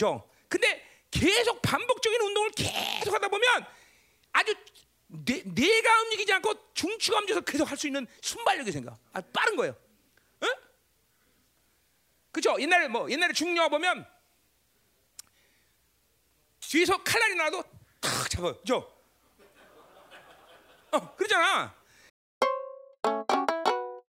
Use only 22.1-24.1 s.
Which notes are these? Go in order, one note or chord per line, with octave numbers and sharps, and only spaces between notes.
C5 C#5
A3 C#4
C#4 F#4 G4
E4
F#4 A4 B4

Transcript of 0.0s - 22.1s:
죠 근데 계속 반복적인 운동을 계속 하다 보면 아주 뇌, 뇌가 움직이지 않고 중추가 움직여서 계속 할 수 있는 순발력이 생겨. 아, 빠른 거예요. 응? 그죠? 옛날에 뭐 옛날에 중영화 보면 뒤에서 칼날이 나도 탁 잡아요. 그죠? 어, 그러잖아.